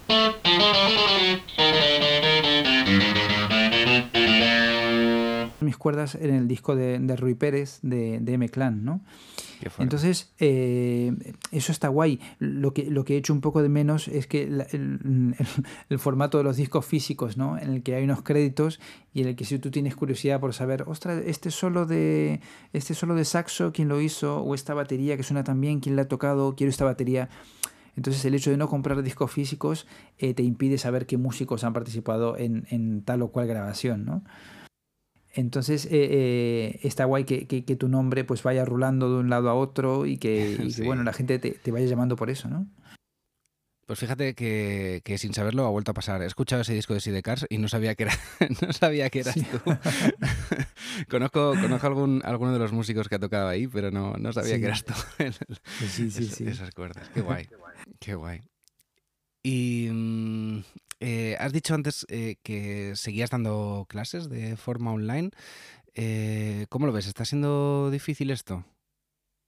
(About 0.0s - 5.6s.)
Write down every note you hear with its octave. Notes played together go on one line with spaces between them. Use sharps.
A3
F3
G#3
G3
A3
G#3
G3
F#3
D#3
D#3
D3
D3
D#3
D3
C3
G2
G#2
G#2
G#2
A2
A#2
B2
A#2
A2
A#2